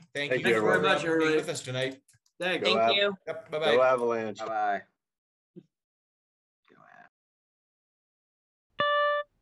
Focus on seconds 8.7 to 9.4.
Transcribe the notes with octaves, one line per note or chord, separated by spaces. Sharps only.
D5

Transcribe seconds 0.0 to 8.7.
Thank Thank you you very much, for being with us tonight. Thanks. Thank out. you. Yep, Go bye-bye. Avalanche. Bye bye.